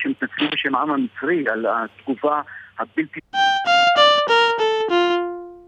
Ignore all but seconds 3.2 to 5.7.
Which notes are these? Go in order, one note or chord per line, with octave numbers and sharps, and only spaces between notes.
G5
F5
D5
A#4
A4
F4